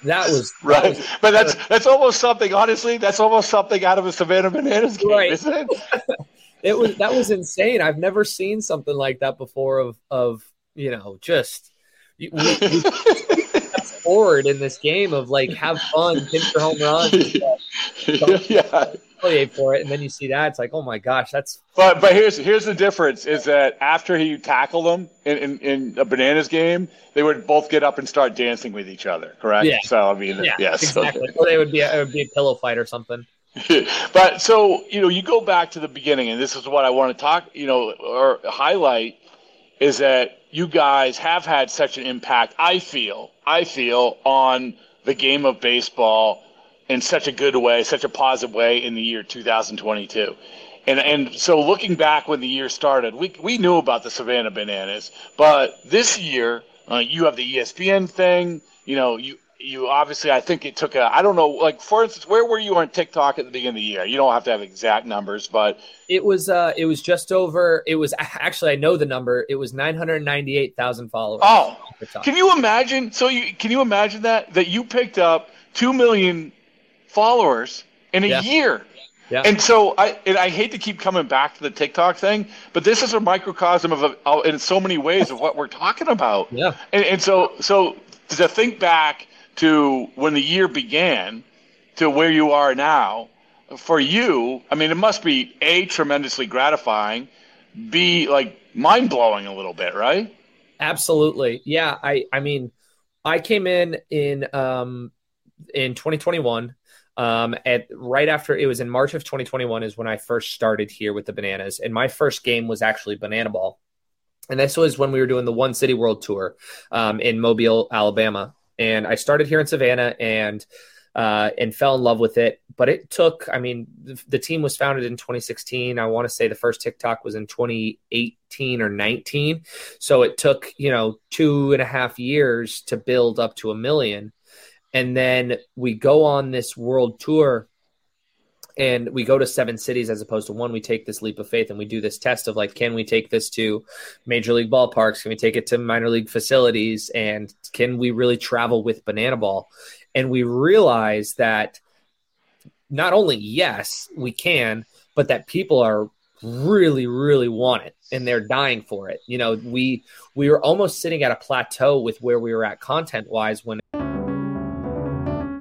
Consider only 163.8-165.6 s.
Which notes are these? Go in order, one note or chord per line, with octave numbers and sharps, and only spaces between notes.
D4
D2 C#4
G3 B3
C#3 C#4
G3
D2
E1
D2 B3
C#3 D4
C#4
E1
D2 D4
C#4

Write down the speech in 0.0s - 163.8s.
That was right, that was, but that's that's almost something. Honestly, that's almost something out of a Savannah Bananas game, right. isn't it? it was that was insane. I've never seen something like that before. Of of you know just. We, we, forward in this game of like have fun, hit your home runs. yeah for it, and then you see that it's like, oh my gosh, that's. But but here's here's the difference: is that after he tackled them in, in, in a bananas game, they would both get up and start dancing with each other. Correct? Yeah. So I mean, yeah, yes, exactly. Or they would be a, it would be a pillow fight or something. but so you know, you go back to the beginning, and this is what I want to talk, you know, or highlight is that you guys have had such an impact. I feel, I feel on the game of baseball in such a good way, such a positive way in the year 2022. And and so looking back when the year started, we we knew about the Savannah Bananas, but this year uh, you have the ESPN thing. You know, you you obviously I think it took a I don't know like for instance where were you on TikTok at the beginning of the year? You don't have to have exact numbers, but it was uh it was just over. It was actually I know the number. It was nine hundred ninety eight thousand followers. Oh, can you imagine? So you can you imagine that that you picked up two million followers in a yeah. year. Yeah. And so I and I hate to keep coming back to the TikTok thing, but this is a microcosm of a, in so many ways of what we're talking about. Yeah. And, and so so to think back to when the year began to where you are now, for you, I mean, it must be a tremendously gratifying, b like mind blowing a little bit, right? Absolutely. Yeah. I I mean, I came in in um in 2021 um, at right after it was in March of 2021 is when I first started here with the Bananas, and my first game was actually Banana Ball, and this was when we were doing the One City World Tour um, in Mobile, Alabama, and I started here in Savannah and uh, and fell in love with it. But it took, I mean, the, the team was founded in 2016. I want to say the first TikTok was in 2018 or 19. So it took, you know, two and a half years to build up to a million. And then we go on this world tour and we go to seven cities as opposed to one. We take this leap of faith and we do this test of like, can we take this to major league ballparks? Can we take it to minor league facilities? And can we really travel with Banana Ball? And we realize that not only, yes, we can, but that people are really, really want it and they're dying for it. You know, we we were almost sitting at a plateau with where we were at content wise when